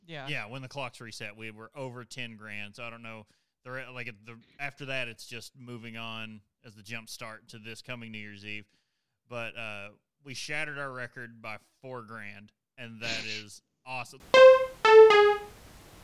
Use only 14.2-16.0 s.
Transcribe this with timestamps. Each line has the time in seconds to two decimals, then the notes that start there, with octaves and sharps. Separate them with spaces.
14.34 C5
14.85 A4
15.10 G#4